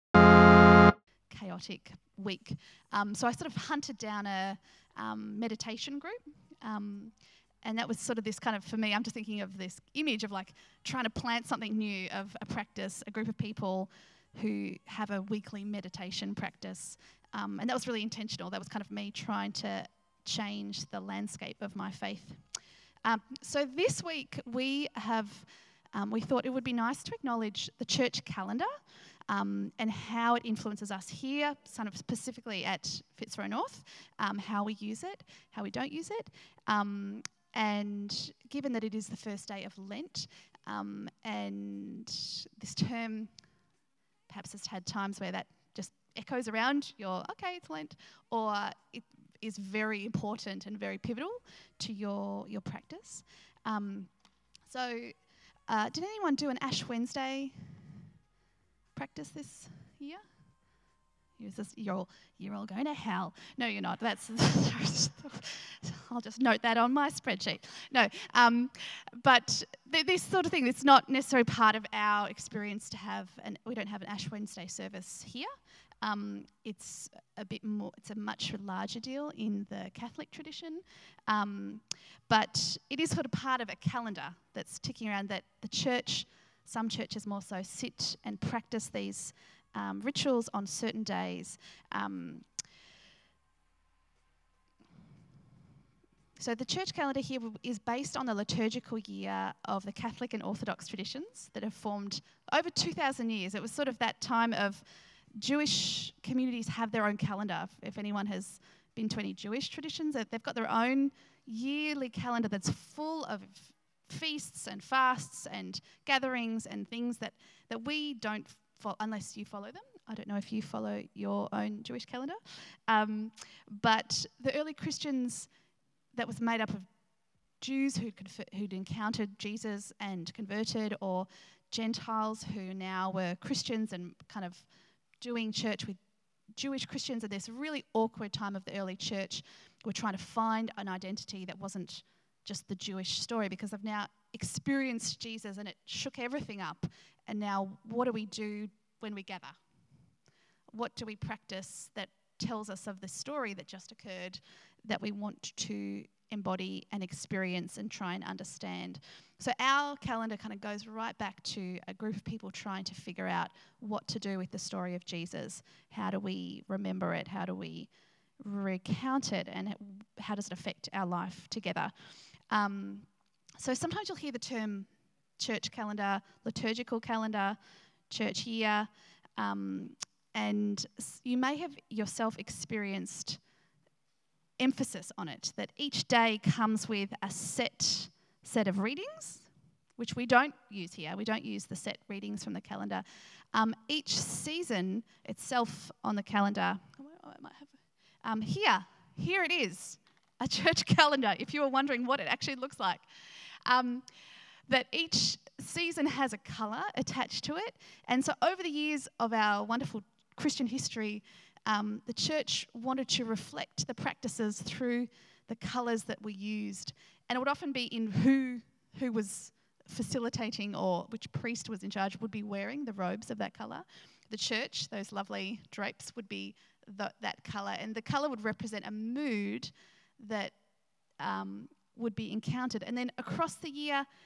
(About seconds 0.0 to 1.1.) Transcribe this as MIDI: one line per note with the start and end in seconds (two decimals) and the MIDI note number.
0.15 0.90 41
0.15 0.90 56
0.15 0.90 77